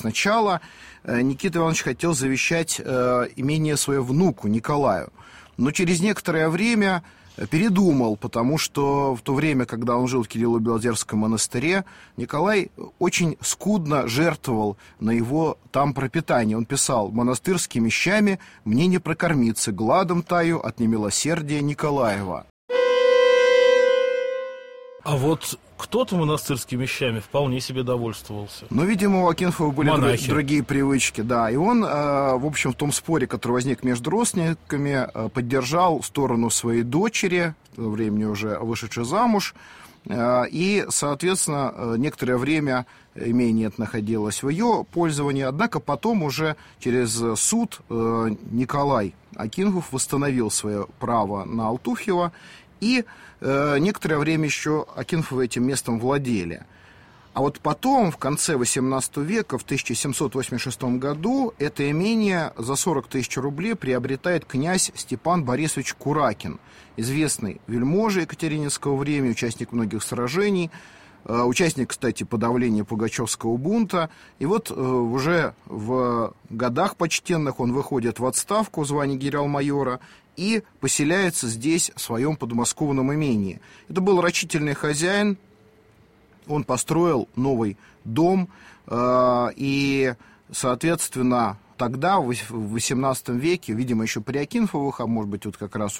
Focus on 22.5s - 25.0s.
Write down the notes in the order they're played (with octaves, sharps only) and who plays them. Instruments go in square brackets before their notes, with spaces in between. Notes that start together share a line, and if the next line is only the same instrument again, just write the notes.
[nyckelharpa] B4 C5